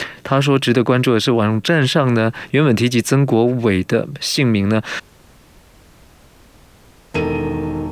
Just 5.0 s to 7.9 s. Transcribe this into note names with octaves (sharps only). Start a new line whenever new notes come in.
E1 D#3 A4 D#7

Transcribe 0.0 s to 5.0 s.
他说，值得关注的是，网站上呢原本提及曾国伟的姓名呢，